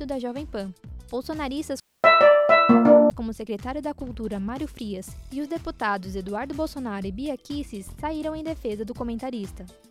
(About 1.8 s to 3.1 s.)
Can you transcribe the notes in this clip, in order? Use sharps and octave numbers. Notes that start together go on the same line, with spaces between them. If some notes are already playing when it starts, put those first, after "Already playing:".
E5
D5
E5
A#3
D4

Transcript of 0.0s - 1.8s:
da Jovem Pan. Bolsonaristas